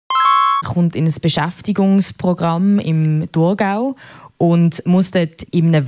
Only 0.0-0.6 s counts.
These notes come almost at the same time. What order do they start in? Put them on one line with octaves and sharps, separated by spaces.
C6 E6 G#6 C#6